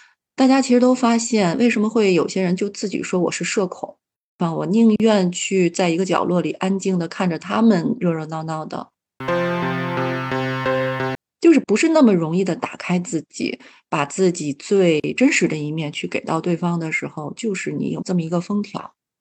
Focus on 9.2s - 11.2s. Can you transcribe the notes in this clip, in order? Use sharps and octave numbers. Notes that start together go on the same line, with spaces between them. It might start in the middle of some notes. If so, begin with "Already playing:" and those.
Already playing: C3
F3 C5
C3
C3
C3
C3 C5
C3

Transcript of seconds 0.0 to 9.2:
大家其实都发现，为什么会有些人就自己说我是社恐啊？我宁愿去在一个角落里安静的看着他们热热闹闹的，